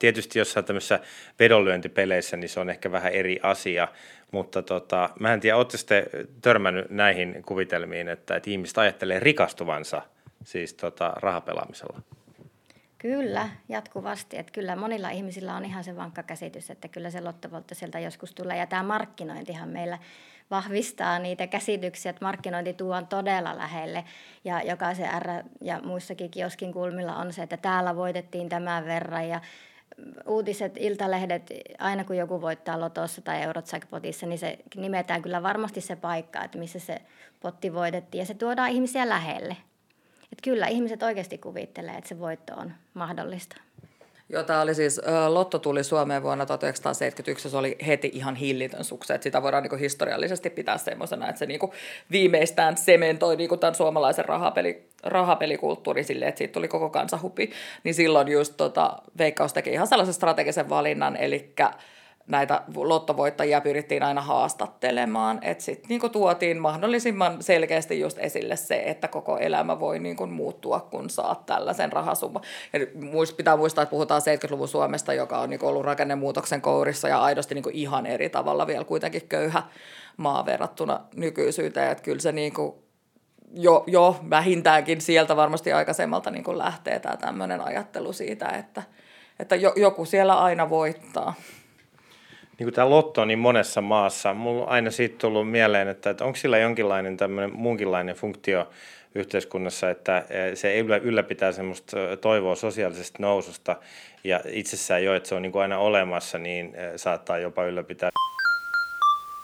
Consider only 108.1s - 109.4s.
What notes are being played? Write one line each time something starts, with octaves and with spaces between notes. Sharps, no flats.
C6
G6
F6
F6
D6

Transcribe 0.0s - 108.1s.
Tietysti jossain tämmöisissä vedonlyöntipeleissä, niin se on ehkä vähän eri asia, mutta tota, mä en tiedä, oletteko te törmännyt näihin kuvitelmiin, että, että ihmiset ajattelee rikastuvansa siis tota, rahapelaamisella? Kyllä, jatkuvasti. Että kyllä monilla ihmisillä on ihan se vankka käsitys, että kyllä se lottovoltta sieltä joskus tulee. Ja tämä markkinointihan meillä vahvistaa niitä käsityksiä, että markkinointi tuon todella lähelle. Ja jokaisen R ja muissakin kioskin kulmilla on se, että täällä voitettiin tämän verran ja uutiset, iltalehdet, aina kun joku voittaa lotossa tai Eurotsackpotissa, niin se nimetään kyllä varmasti se paikka, että missä se potti voitettiin ja se tuodaan ihmisiä lähelle. Että kyllä ihmiset oikeasti kuvittelee, että se voitto on mahdollista. Joo, tämä oli siis, Lotto tuli Suomeen vuonna 1971, se oli heti ihan hillitön sukse, että sitä voidaan niin historiallisesti pitää semmoisena, että se niin viimeistään sementoi niin tämän suomalaisen rahapeli, rahapelikulttuuri silleen, että siitä tuli koko kansahupi, niin silloin just tota, Veikkaus teki ihan sellaisen strategisen valinnan, eli näitä lottovoittajia pyrittiin aina haastattelemaan. Että sitten niin tuotiin mahdollisimman selkeästi just esille se, että koko elämä voi niin kuin muuttua, kun saat tällaisen rahasumman. Ja pitää muistaa, että puhutaan 70-luvun Suomesta, joka on niin ollut rakennemuutoksen kourissa ja aidosti niin ihan eri tavalla vielä kuitenkin köyhä maa verrattuna nykyisyyteen. Että kyllä se niin kuin jo, jo vähintäänkin sieltä varmasti aikaisemmalta niin kuin lähtee tämä tämmöinen ajattelu siitä, että, että jo, joku siellä aina voittaa niin kuin tämä lotto on niin monessa maassa, mulla on aina siitä tullut mieleen, että, että onko sillä jonkinlainen tämmöinen muunkinlainen funktio yhteiskunnassa, että e, se ei ylläpitää semmoista toivoa sosiaalisesta noususta ja itsessään jo, että se on niin kuin aina olemassa, niin e, saattaa jopa ylläpitää